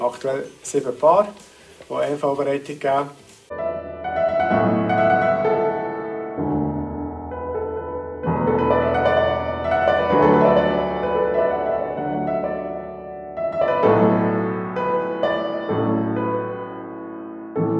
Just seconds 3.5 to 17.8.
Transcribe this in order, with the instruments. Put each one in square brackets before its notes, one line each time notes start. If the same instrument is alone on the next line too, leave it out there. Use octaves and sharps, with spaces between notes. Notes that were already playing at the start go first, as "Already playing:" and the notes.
Already playing: [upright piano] E1 F#3 A4 B4 D5
E5
F#5
E5
E5
F#5
B1 A2 A3 E5
F#5
E5
F#5
E5
A4
E1 D2 D3 A3
B4
A4
B4
E1 E2 B2 A3 B4
B4
A4
B4
D5
E5
F#5
D5
D5
E5
F#5
E5
D5
B4
D2 D3 F#3 A3 B4
A4
B4
E5
D5
D5
B4
A4
B4
E5
D5
F#5
E5
D5
D2 D3 F#3 A3 F#5
F#5
E5
D5
E5
E5
D5
B4
B1 A2 F#3 A3 A4
B4
D5
A1 A2 F#3 A3 A4
B4
A2 E3 A4